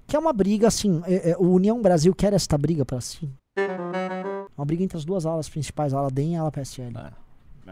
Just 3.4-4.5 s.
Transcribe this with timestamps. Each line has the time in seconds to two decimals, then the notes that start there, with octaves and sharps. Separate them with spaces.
3.57 G3
3.68 F#3
3.78 F3
3.93 F#3
4.09 F#3
4.24 G3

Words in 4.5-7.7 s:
Uma briga entre as duas alas principais, a ala DEM e a ala PSL. É.